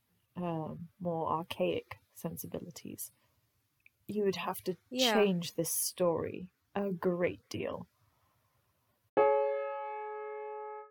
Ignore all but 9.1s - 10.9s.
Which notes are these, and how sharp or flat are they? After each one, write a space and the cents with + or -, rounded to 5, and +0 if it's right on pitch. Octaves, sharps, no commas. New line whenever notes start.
G#4 +40 C#5 +0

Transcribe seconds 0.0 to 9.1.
um, more archaic sensibilities, you would have to Yeah. change this story a great deal.